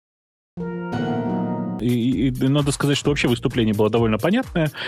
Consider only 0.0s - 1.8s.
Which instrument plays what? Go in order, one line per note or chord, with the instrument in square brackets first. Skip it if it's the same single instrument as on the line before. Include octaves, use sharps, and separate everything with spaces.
[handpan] F3 A#4
[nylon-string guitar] A#2 A#4 F#5 [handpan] D#3 A3 B3
[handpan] F#3 D#4